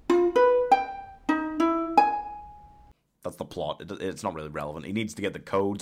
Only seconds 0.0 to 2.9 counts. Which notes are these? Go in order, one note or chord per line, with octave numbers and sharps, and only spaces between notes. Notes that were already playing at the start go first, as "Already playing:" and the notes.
F4
B4
G5
D#4
E4
G#5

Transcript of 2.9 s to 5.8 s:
that's the plot. It, it's not really relevant. He needs to get the codes.